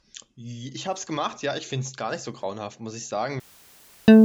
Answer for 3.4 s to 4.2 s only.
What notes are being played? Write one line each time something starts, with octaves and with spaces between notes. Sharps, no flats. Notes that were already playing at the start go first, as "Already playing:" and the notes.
A3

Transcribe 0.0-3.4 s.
Ich habe es gemacht, ja, ich finde es gar nicht so grauenhaft, muss ich sagen.